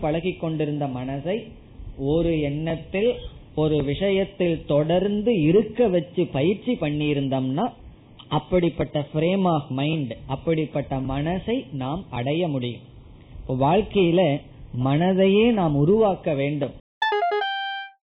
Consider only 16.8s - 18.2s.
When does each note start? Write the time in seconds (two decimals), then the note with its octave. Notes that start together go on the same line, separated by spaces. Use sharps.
17.02 A5
17.12 G#4
17.21 F5
17.31 G#4
17.41 G5